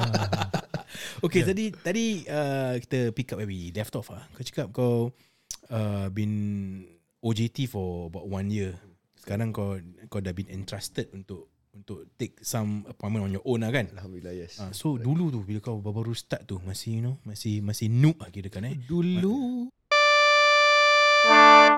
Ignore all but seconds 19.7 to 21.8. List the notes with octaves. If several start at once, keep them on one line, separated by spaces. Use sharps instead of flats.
D5
A3 D4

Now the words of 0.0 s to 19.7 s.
Okay yeah. tadi Tadi uh, Kita pick up where we left off ah. Kau cakap kau uh, Been OJT for about one year Sekarang kau Kau dah been entrusted Untuk Untuk take some appointment on your own lah kan Alhamdulillah yes. Ah, so dulu tu bila kau baru start tu masih you know masih masih noob lah kira kan eh. Dulu.